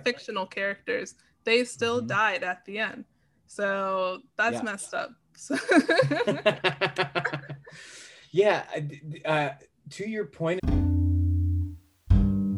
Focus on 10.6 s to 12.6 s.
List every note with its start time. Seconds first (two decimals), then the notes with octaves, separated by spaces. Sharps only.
10.63 F2 D4
12.10 G2 D#3